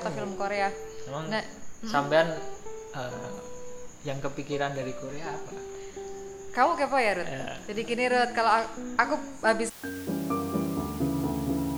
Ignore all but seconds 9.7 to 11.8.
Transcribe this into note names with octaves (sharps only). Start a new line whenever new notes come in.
F#2 G6
E3 G3 C#4
F#2 D6
E3 G3 C#4
D2
C#3 E3
D2
C#3 E3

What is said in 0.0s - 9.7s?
atau film Korea. Emang Nah, sampean eh, yang kepikiran dari Korea apa? kamu kepo ya Ruth? Ya. Jadi gini Ruth, kalau aku, aku habis